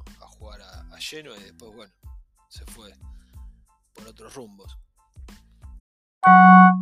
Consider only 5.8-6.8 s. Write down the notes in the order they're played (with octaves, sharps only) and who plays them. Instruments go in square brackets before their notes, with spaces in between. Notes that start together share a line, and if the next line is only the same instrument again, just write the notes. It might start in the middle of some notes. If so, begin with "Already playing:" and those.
[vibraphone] F#3 C#6 [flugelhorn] F#5